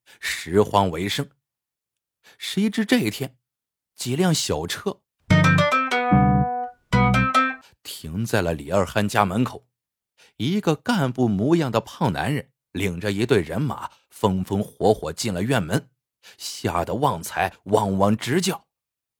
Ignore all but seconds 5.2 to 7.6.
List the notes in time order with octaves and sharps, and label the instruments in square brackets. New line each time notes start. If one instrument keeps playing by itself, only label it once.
[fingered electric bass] G2 D3 F3 [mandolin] D#4
[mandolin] C4
D4
C4
B3
[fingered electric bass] D2 C3 G3 D4
[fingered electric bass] B1 B2 G3 [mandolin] B3
[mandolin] C4
C4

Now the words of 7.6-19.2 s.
停在了李二憨家门口，一个干部模样的胖男人领着一队人马，风风火火进了院门。吓得旺财汪汪直叫，